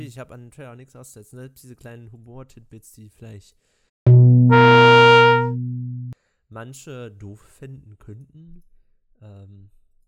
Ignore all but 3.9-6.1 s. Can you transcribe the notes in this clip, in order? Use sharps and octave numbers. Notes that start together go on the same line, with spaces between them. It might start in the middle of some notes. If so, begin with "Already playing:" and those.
B2
A#4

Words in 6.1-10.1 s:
manche doof finden könnten. Ähm,